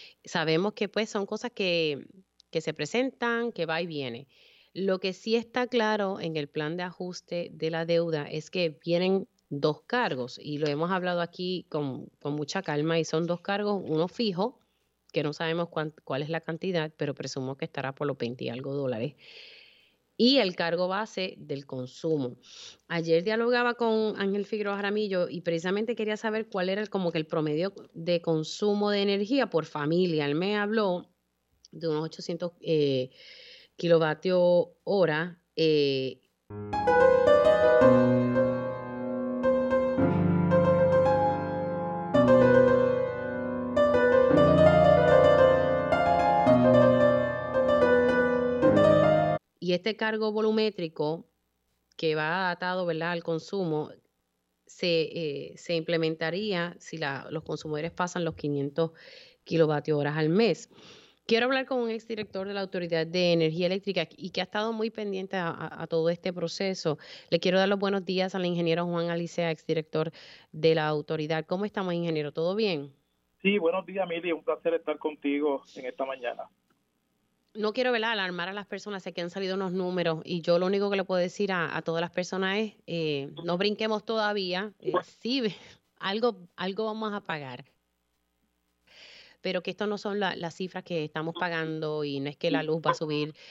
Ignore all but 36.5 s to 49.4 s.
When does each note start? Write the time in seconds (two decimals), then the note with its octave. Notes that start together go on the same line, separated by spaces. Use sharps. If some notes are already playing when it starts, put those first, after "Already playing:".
Already playing: G#2
36.73 G#5
36.87 B4
37.00 C5
37.27 D5
37.45 D#5
37.63 B4
37.81 B2 C5
38.35 C5
39.43 C5
39.71 C5
39.98 G2 D3 F3
40.51 C5
40.65 C5
40.79 C5
40.92 C5
41.05 G#5
42.14 B2 D5
42.28 C5
42.41 B4
42.54 C5
42.68 C5
43.77 D5
43.94 B4
44.12 C5
44.30 F2 D3 F3
44.37 D5
44.47 D#5
44.58 D#5
44.66 F5
44.84 D5
44.97 B4
45.08 D5
45.11 C5
45.24 D5
45.38 C5
45.92 F5
46.06 G#5
46.19 G#5
46.46 B2 D#5
46.64 C5
46.74 D5
46.82 C5
47.00 D5
47.54 C5
47.68 D5
47.81 B4
48.09 B4
48.62 G#2 D#3 C5
48.76 D5
48.84 D#5
48.90 D5
49.03 F5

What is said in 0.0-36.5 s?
Sabemos que pues son cosas que, que se presentan, que va y viene. Lo que sí está claro en el plan de ajuste de la deuda es que vienen dos cargos y lo hemos hablado aquí con, mucha calma y son dos cargos, uno fijo, que no sabemos cuál es la cantidad, pero presumo que estará por los 20 y algo dólares, y el cargo base del consumo. Ayer dialogaba con Ángel Figueroa Jaramillo y precisamente quería saber cuál era como que el promedio de consumo de energía por familia. Él me habló de unos 800 eh, kilovatios hora eh,